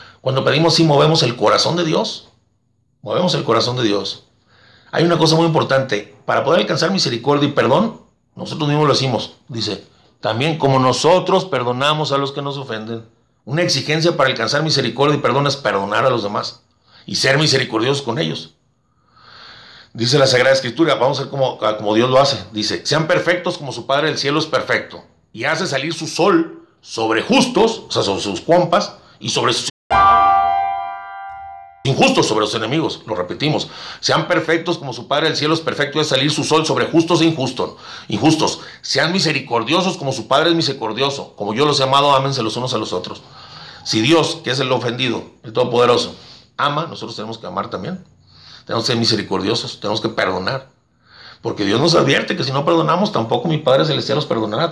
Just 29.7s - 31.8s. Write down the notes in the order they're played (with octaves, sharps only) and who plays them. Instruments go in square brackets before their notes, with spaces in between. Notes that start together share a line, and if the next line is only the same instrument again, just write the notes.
[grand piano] F5 G5 B5 D6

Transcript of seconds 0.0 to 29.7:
Cuando pedimos sí movemos el corazón de Dios, movemos el corazón de Dios. Hay una cosa muy importante, para poder alcanzar misericordia y perdón, nosotros mismos lo decimos, dice, también como nosotros perdonamos a los que nos ofenden. Una exigencia para alcanzar misericordia y perdón es perdonar a los demás y ser misericordiosos con ellos. Dice la Sagrada Escritura, vamos a ver cómo, cómo Dios lo hace. Dice, sean perfectos como su Padre del cielo es perfecto y hace salir su sol sobre justos, o sea, sobre sus compas, y sobre sus